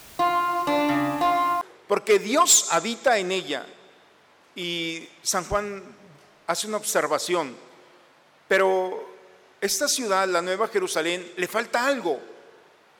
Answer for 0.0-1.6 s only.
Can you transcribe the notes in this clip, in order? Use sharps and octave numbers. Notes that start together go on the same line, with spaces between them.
F4
D4
C#3
F4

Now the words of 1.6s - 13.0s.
porque Dios habita en ella. Y San Juan hace una observación, pero esta ciudad, la Nueva Jerusalén, le falta algo.